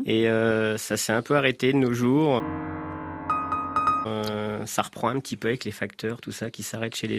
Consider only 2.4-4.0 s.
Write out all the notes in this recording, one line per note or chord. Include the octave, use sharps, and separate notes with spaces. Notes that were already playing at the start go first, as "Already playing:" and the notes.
Already playing: F#1 F2 D#3
D#6
D#6
D#6
D#6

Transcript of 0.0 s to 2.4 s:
Et euh, ça s'est un peu arrêté de nos jours.